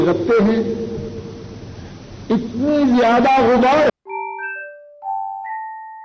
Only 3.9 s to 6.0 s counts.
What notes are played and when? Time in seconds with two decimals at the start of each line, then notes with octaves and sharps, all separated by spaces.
4.05 G4 A5 A#5 D7
4.39 G6 E7
4.55 D5
5.02 G5 A5
5.43 A5 A#6 B6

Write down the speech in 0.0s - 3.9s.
لگتے ہیں، اتنی زیادہ غبار